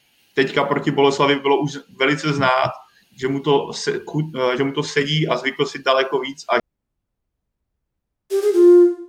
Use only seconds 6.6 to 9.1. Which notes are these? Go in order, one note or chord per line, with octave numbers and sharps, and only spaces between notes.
G4
G#4
F4